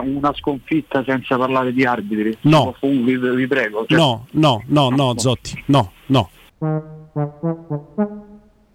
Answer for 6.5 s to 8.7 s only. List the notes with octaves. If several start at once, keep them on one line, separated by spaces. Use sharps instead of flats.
D#3
D3
E3
D3
G#3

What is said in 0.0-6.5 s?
Una, sconfitta senza parlare di arbitri. No, vi, vi prego. Cioè... No, no, no, no, Zotti, no, no.